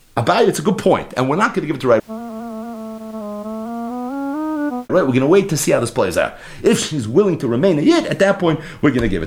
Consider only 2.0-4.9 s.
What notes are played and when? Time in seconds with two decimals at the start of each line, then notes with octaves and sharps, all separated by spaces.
2.08 A3
2.20 A#3
2.30 A3
2.41 A#3
2.53 A3
2.64 A#3
2.75 A3
2.99 A3
3.12 A3
3.21 G#3
3.44 A3
3.67 A#3
3.89 B3
4.12 C#4
4.34 D#4
4.57 D4
4.71 B3